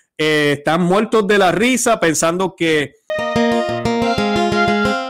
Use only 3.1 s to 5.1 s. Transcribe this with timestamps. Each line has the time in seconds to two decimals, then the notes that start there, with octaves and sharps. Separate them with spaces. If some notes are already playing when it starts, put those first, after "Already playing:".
Already playing: D#5
3.19 A#3
3.36 A#3
3.52 F4
3.69 A#2
3.85 A#3
4.02 C4 F5
4.18 G#3
4.36 F4
4.52 G#3 F5
4.68 G#3
4.85 C4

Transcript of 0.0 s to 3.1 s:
Eh, están muertos de la risa pensando que